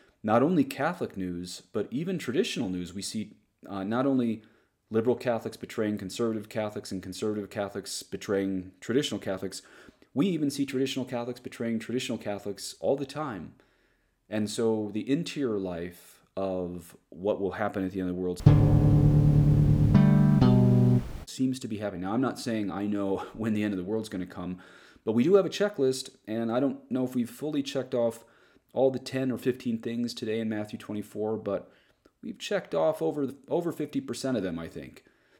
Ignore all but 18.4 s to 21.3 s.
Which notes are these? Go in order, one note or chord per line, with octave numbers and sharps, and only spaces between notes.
D1 G#1 G#2 D3
D3 G3 A3
B2 G3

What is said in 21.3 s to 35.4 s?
seems to be happening. Now, I'm not saying I know when the end of the world is going to come, but we do have a checklist, and I don't know if we've fully checked off all the 10 or 15 things today in Matthew 24, but we've checked off over over 50% of them, I think.